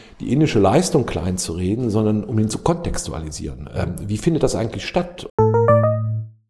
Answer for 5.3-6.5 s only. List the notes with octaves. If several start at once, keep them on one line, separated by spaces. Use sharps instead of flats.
A2 A4
A#4
A2 D5
D#5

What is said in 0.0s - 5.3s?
die indische Leistung klein zu reden, sondern um ihn zu kontextualisieren. Ähm, wie findet das eigentlich statt?